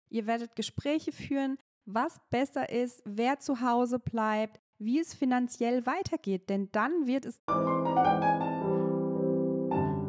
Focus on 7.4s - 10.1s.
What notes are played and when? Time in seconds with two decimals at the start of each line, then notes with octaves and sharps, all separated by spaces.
7.48 E3 G#3 C4 D6
7.67 C6
7.85 A#5
7.96 F#5
8.04 E3 G#3 C4 G5
8.22 G#5
8.41 A5
8.60 E3 G3 C4
9.15 E3 G3 C4
9.71 F#2 D3 G3 A5